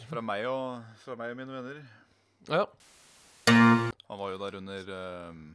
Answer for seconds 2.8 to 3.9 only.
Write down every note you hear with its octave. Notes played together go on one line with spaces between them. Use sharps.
A#2